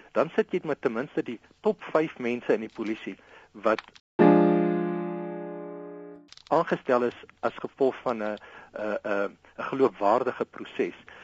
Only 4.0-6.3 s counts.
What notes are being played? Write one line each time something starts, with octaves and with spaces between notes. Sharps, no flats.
F3 G#3 D4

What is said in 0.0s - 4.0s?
Dan sit jy met ten minste die top 5 mense in die polisie wat